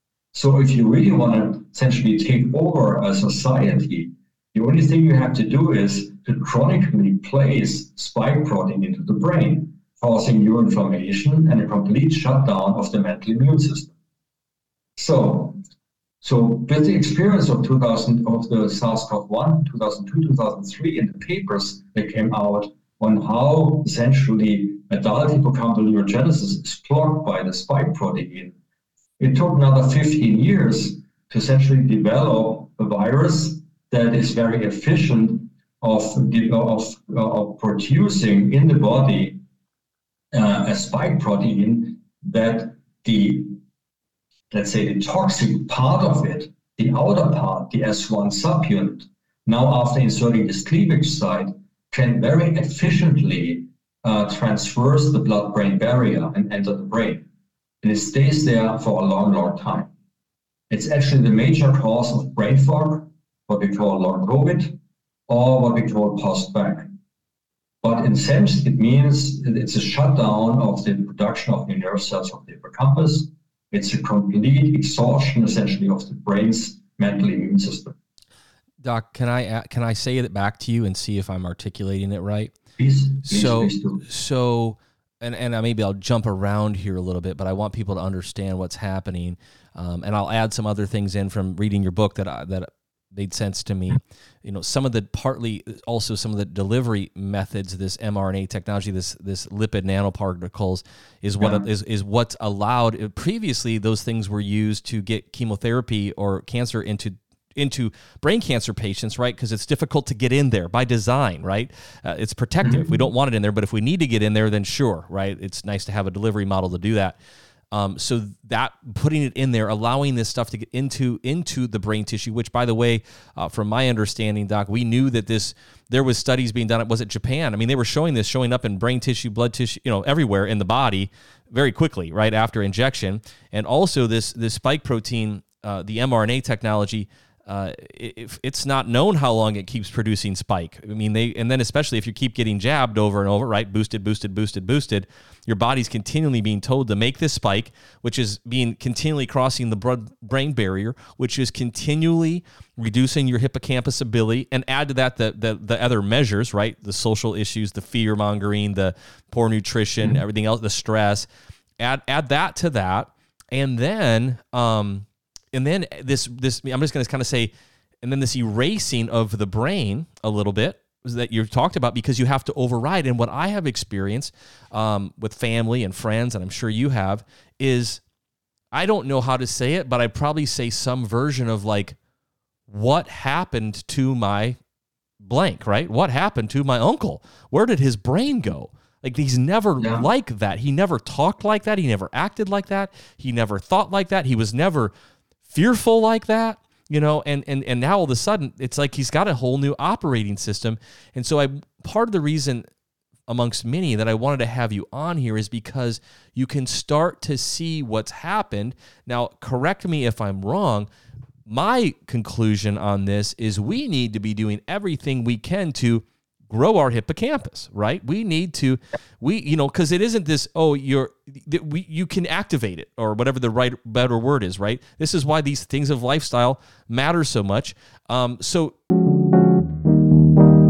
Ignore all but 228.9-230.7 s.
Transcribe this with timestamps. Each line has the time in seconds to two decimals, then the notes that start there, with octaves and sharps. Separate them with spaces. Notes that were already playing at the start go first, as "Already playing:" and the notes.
Already playing: F3 G#3 C#4 F#4
229.07 D3
229.33 F3 G#3 C#4 F#4
229.58 D#2
229.85 D#3 G3 A#3 D#4
230.11 D#2
230.37 D#3 G3 A#3 D#4